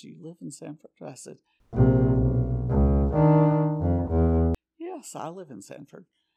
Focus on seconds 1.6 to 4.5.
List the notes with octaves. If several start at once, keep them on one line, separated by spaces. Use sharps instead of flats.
A#1 C3
B1
C#2
D#3 D4
F2
E2